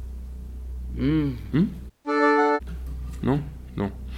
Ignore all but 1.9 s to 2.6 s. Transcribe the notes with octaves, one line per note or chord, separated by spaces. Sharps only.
D4 A4 D5
D5
F#5